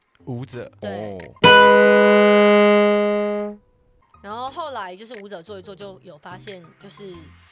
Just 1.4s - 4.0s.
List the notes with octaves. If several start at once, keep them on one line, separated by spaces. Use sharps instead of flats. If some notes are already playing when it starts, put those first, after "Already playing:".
G#3 B4